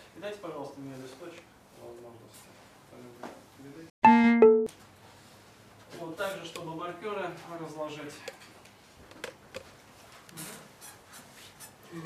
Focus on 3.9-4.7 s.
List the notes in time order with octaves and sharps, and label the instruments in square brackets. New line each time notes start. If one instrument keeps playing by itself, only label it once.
[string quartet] A#3 [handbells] A5
[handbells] A4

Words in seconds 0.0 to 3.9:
И дайте, пожалуйста, мне листочек передайте.